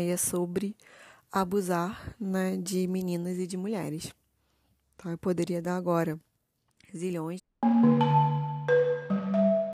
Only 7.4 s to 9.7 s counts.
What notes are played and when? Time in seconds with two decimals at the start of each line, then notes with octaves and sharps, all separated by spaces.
7.63 A#3
7.83 D3
8.01 A5
8.68 B4
9.10 G3
9.34 E5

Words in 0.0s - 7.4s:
e é sobre abusar, né, de meninas e de mulheres. Tá? Eu poderia dar agora zilhões